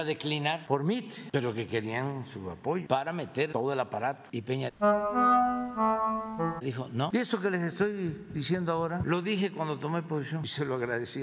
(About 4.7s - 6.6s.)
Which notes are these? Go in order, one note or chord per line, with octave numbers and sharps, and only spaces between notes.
G#3
B3
A3
E3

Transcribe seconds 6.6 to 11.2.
dijo, no. Y eso que les estoy diciendo ahora, lo dije cuando tomé posición y se lo agradecí